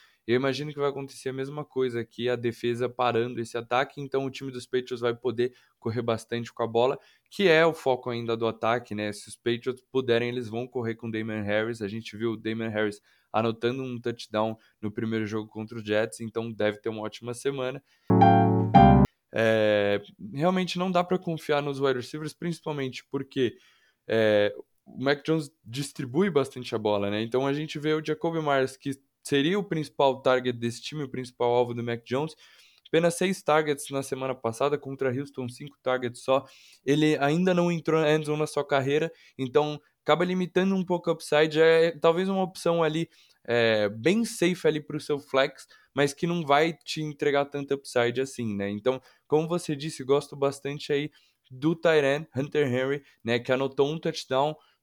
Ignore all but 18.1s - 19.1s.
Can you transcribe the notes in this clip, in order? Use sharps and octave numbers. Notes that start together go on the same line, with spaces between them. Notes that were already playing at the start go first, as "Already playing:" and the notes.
Already playing: A2 F#3 A3 C#4
F5 G5
C#2 B2 G3 F5 G5